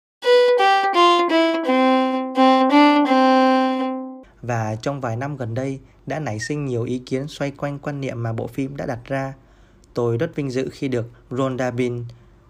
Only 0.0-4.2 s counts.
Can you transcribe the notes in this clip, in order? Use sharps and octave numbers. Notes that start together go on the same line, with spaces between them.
B4
G4
F4
E4
C4
C4
D4
C4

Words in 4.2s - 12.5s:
và trong vài năm gần đây đã nảy sinh nhiều ý kiến xoay quanh quan niệm mà bộ phim đã đặt ra. Tôi rất vinh dự khi được Rhonda Bin,